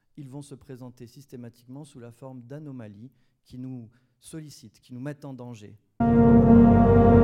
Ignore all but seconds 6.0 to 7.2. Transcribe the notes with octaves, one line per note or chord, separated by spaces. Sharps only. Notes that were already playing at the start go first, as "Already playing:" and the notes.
Already playing: G1 F2 C3 A#3
A#3